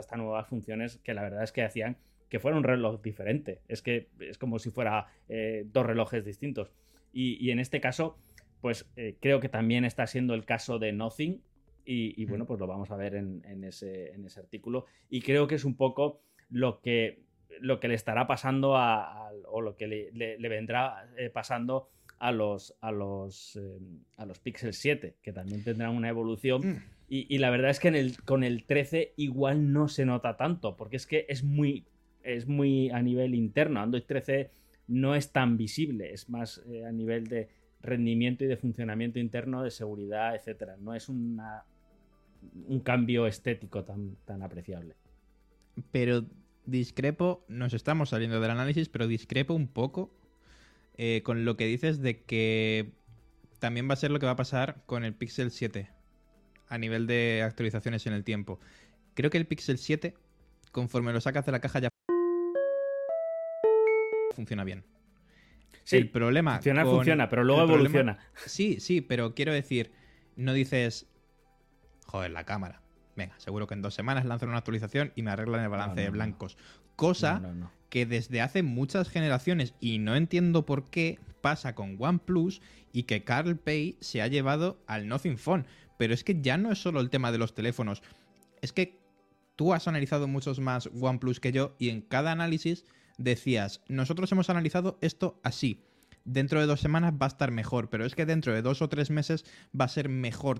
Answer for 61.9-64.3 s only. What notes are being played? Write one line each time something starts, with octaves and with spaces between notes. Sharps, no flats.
F4
C#5
E5
A4
C#7
A4